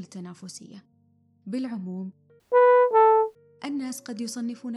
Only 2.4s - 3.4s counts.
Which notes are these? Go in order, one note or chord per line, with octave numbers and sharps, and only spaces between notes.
B4
A4